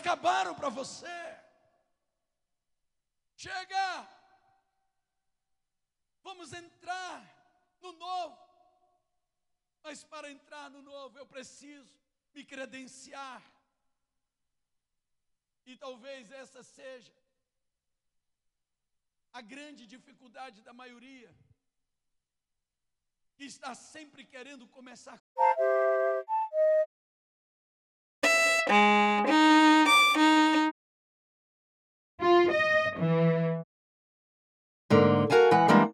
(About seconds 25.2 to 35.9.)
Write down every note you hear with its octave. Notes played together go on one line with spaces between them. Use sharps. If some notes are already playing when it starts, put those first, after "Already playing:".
C5 F5 A5 A#5
G4 C5 E5
A5
D#5
E5
G#3
D#4
D6
D#4
F4
D#5
E3
G#2 D3 A#3
F#4 A#4 F5 G#5 A5
E3 G#3 B4 F#5
E3 G3 G#3 A#3 D4